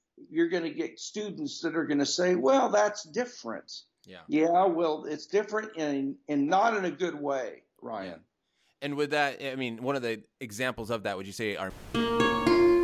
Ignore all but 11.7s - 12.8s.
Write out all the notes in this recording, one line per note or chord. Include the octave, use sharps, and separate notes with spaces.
A#3
C#5
F4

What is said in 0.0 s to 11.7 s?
you're going to get students that are going to say, well, that's different. Yeah. Yeah. Well, it's different in, and not in a good way, Ryan. Yeah. And with that, I mean, one of the examples of that, would you say, are